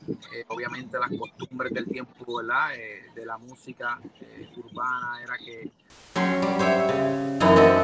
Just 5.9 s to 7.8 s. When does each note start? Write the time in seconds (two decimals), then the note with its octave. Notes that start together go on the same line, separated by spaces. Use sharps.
6.16 F#3 C#4 G5 C6
6.42 G3
6.59 C5 C#5 E5 G5
6.89 C#3
7.40 F#2 E3 C#4 D#4 E4
7.56 C4 F#4 D#5 E5 A5 B5